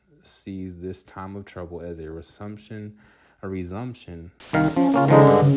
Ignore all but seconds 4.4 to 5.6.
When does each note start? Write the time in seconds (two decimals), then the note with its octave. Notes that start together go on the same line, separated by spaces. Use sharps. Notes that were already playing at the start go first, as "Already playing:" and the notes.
4.53 C2 D#3 F5
4.76 F3 C#4
4.94 C#3 A#3 C#4 F4
5.08 D3 D#3 F3 G#3 D#4
5.27 G2
5.42 C#3